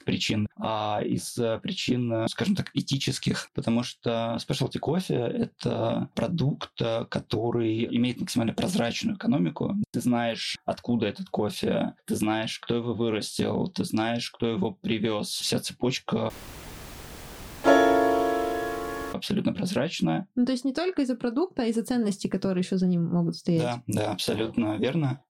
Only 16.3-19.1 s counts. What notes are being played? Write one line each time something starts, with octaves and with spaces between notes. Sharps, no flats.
C#4 E4 F4 A4 A#4 C#5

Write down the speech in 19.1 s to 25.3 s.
абсолютно прозрачная. Ну, то есть не только из-за продукта, продукта и за ценности, которые еще за ним могут стоять. Да, да, абсолютно верно.